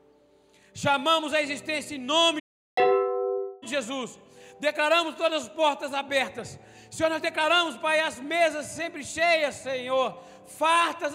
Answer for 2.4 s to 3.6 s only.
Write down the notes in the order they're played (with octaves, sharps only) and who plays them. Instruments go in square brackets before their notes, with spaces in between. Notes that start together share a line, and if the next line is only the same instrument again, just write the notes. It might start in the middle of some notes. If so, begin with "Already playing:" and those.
[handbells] G4 B4 F#5